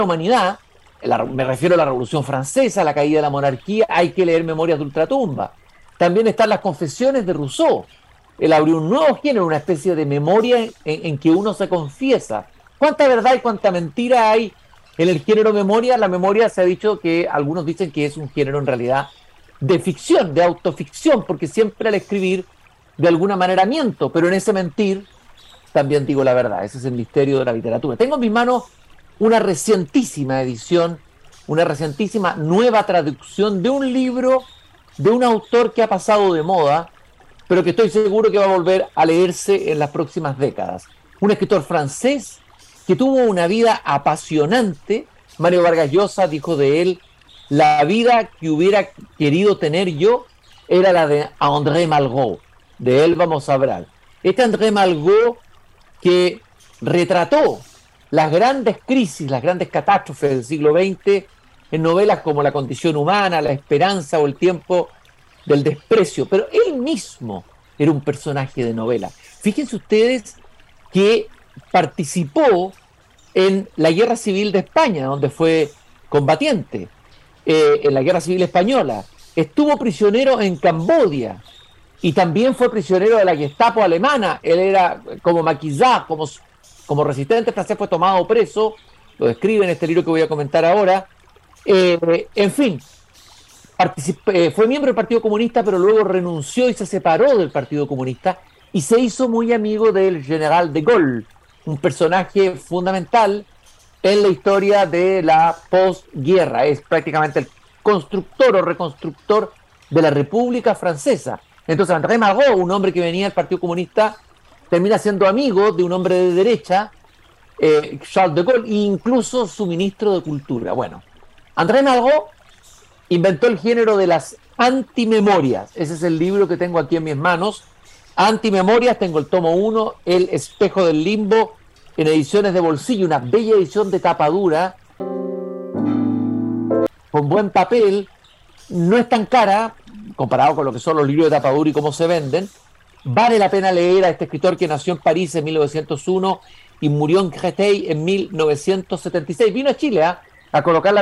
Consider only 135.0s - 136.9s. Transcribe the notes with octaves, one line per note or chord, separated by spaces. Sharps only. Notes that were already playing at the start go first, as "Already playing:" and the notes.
Already playing: F#3 C4 G4 D5
A2 E3 B3 D4
A3 E4 A4 C5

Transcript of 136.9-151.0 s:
con buen papel, no es tan cara, comparado con lo que son los libros de tapadura y cómo se venden. Vale la pena leer a este escritor que nació en París en 1901 y murió en Créteil en 1976. Vino a Chile ¿ah? a colocar la